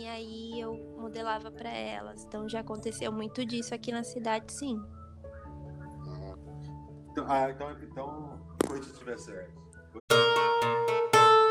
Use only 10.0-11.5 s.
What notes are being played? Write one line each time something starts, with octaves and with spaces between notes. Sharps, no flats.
A#2 A#4
A3
A#2
A3
A#2 A4